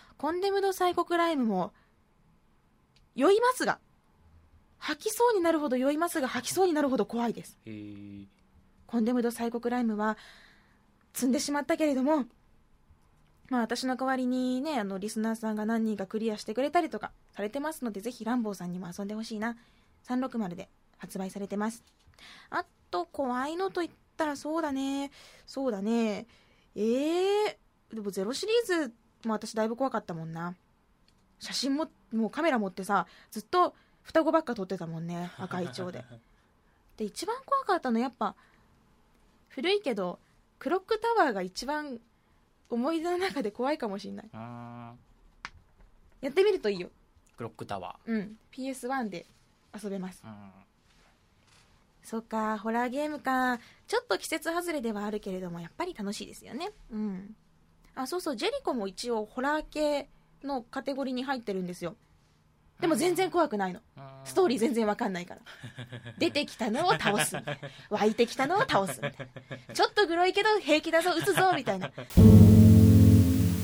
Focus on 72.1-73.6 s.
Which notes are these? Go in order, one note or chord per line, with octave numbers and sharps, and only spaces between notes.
F2 G#2 A3